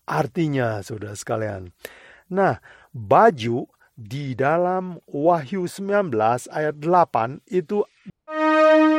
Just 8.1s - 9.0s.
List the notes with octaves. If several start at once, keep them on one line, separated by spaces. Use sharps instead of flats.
D#4 D#5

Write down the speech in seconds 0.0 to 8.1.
artinya, saudara sekalian? Nah, baju di dalam Wahyu 19 ayat 8 itu